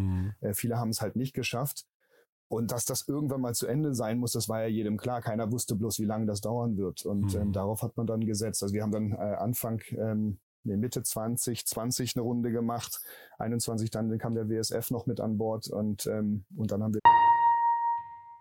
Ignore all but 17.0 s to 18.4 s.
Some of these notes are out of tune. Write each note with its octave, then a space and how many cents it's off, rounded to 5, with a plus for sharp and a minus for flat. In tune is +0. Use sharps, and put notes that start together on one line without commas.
A#5 +10